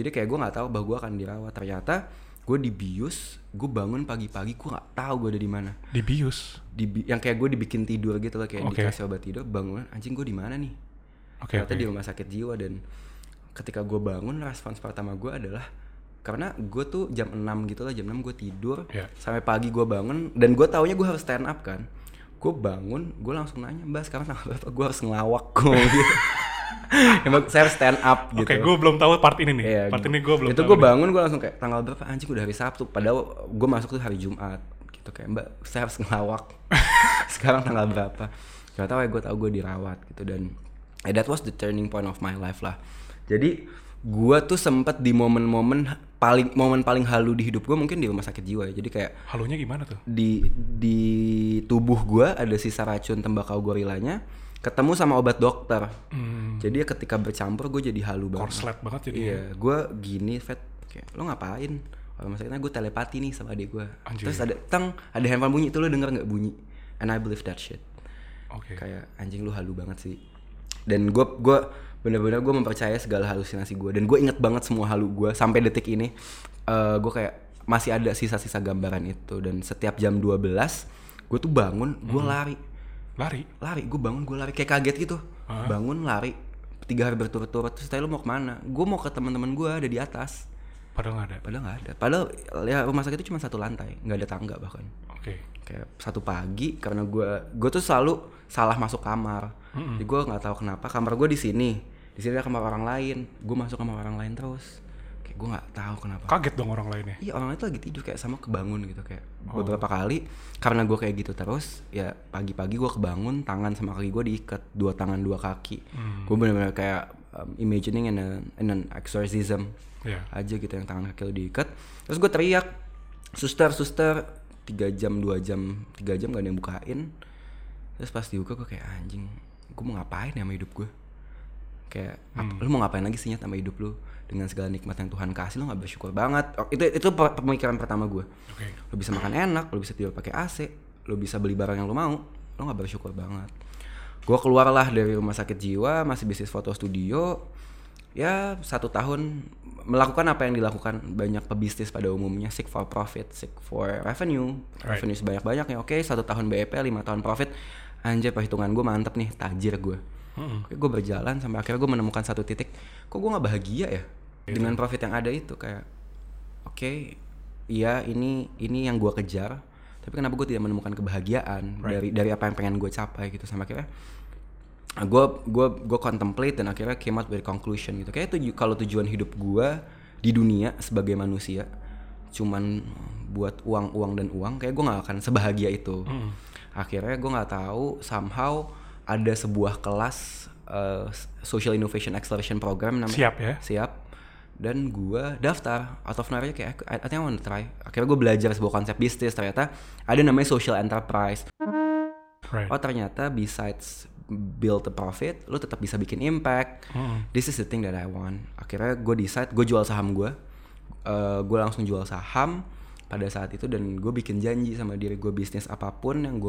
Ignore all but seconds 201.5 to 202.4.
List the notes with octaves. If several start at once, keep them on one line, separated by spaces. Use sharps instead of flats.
D#4
G#3
D#4